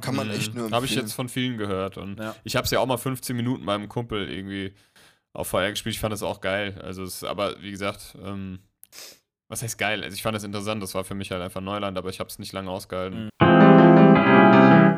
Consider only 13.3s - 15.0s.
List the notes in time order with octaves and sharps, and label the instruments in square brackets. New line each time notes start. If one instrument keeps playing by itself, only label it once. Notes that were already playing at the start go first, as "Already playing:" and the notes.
[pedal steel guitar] E3 G#3 C4 [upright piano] F3
[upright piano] G3
F3
G3
[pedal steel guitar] G3 C#4 E4 G#4
[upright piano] C3
A#2
C3
E3